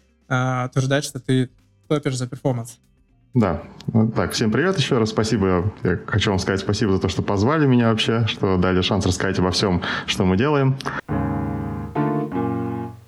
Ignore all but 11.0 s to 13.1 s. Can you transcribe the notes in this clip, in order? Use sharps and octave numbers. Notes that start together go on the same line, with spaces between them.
D#2 G#2 C#3
D3 D#3 A3 A#3 F4 A4
F#2 A#2